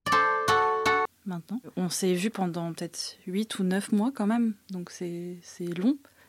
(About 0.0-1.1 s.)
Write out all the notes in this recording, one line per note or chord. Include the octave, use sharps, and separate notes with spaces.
D5
A4 C5
F#4 A4
F#4 A4